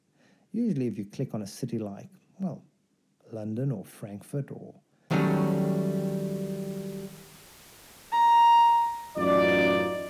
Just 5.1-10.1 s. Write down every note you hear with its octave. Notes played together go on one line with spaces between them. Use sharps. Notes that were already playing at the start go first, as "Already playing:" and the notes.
D#3 F#3 G3 A3 C#4
A#5
A1 F#2 D#4 F4 D5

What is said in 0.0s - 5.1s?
Usually, if you click on a city like, well, London or Frankfurt or